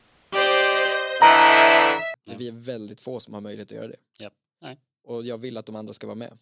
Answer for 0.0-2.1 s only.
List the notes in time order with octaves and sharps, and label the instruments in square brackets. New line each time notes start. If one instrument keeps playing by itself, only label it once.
[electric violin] G4 D5 [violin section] C5 D#5 G6
[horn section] A2 D3 E3 [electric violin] D#5 F#6 [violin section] E5 [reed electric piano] A#5